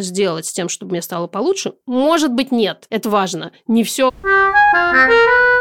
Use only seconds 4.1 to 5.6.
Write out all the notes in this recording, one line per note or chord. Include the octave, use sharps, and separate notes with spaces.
G4
G#5
F4
C4
A#4
B4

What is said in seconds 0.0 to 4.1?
сделать с тем, чтобы мне стало получше, может быть, нет. Это важно. Не все